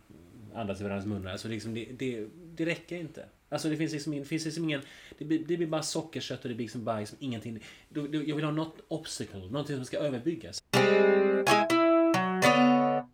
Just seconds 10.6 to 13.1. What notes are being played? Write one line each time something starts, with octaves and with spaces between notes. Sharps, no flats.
G3 G#3 C4
G#3 C#4 E4 G#5
E4
F#3
D3 B3 C#5 D#5